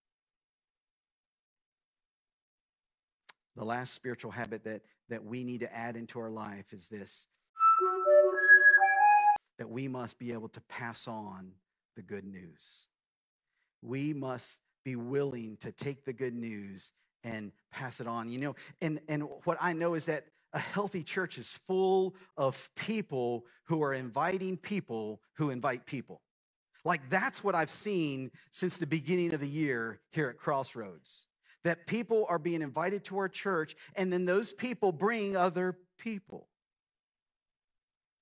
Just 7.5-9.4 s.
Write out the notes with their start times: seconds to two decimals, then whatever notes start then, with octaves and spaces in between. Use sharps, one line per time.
7.57 E6
7.81 F#4
8.05 D5
8.22 F#4
8.35 G#6
8.80 G5
8.98 G#5